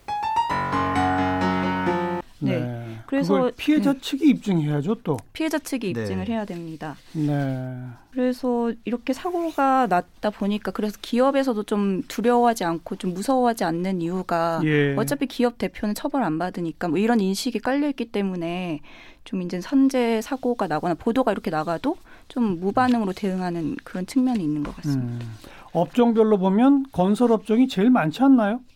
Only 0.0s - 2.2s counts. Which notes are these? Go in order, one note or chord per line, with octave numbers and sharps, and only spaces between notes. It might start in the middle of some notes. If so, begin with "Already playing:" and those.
G#5
A5
A#5
F#1 B5
F#2 C6
F#2 F#5
F#2
F#3
F#3
F3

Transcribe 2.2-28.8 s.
네. 그래서 그걸 피해자 네. 측이 입증해야죠, 또. 피해자 측이 네. 입증을 해야 됩니다. 네. 그래서 이렇게 사고가 났다 보니까 그래서 기업에서도 좀 두려워하지 않고 좀 무서워하지 않는 이유가 예. 어차피 기업 대표는 처벌 안 받으니까 뭐 이런 인식이 깔려 있기 때문에 좀 이제 선제 사고가 나거나 보도가 이렇게 나가도 좀 무반응으로 대응하는 그런 측면이 있는 것 같습니다. 음. 업종별로 보면 건설 업종이 제일 많지 않나요?